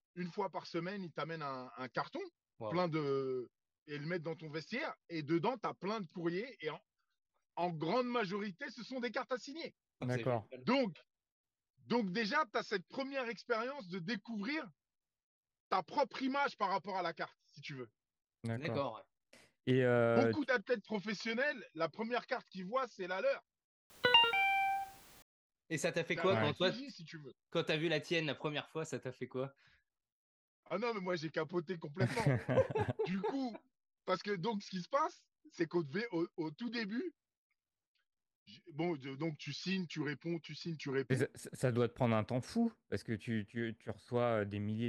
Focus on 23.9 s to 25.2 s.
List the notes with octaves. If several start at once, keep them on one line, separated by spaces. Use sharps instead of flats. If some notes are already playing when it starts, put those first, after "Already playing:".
B4
A#5
A#4
G5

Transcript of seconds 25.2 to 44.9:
Et ça t'a fait quoi quand toi, si tu veux. quand t'as vu la tienne la première fois, ça t'a fait quoi? Ah non mais moi j'ai capoté complètement. du coup parce que donc ce qui se passe c'est qu'au au, au tout début Bon, donc tu signes, tu réponds, tu signes, tu réponds. ça, doit te prendre un temps fou parce que tu, tu, tu reçois des milliers